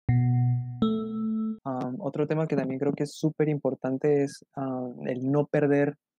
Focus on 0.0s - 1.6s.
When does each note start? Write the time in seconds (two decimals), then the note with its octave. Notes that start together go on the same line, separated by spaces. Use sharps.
0.09 B2
0.82 A3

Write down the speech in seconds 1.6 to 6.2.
Um, otro tema que también creo que es súper importante es um, el no perder